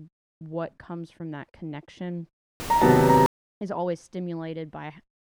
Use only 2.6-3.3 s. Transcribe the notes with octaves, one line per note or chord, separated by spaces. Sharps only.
A#5
C3 D#3 F#3 B3 A5
A#5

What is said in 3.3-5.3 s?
is always stimulated by,